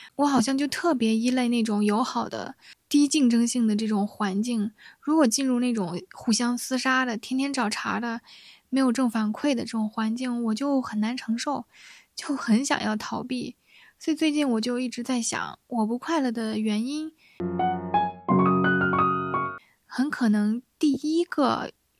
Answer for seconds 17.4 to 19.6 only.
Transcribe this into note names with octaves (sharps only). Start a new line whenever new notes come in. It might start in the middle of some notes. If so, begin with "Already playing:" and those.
Already playing: F#2 F3
F#5
G#5
F#2 C#3 F#3 C6
C#6
D#6
F#6
F6
C#6
D#6
C#6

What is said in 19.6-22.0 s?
很可能第一个。